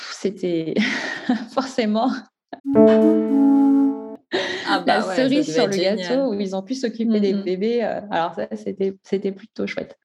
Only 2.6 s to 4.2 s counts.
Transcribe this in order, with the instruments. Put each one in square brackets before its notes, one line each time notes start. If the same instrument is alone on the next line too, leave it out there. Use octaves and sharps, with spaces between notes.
[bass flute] C#4
[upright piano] A3 [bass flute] D4
[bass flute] D#4
C#4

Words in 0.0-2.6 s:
c'était forcément